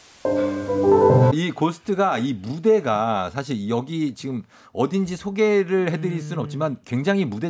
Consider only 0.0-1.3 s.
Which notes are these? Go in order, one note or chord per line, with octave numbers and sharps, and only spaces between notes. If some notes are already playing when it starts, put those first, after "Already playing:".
G2 C5
G2 B4
G4
A4
B4
B2 C5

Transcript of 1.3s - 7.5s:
이 고스트가 이 무대가 사실 여기 지금 어딘지 소개를 해드릴 수는 없지만 굉장히 무대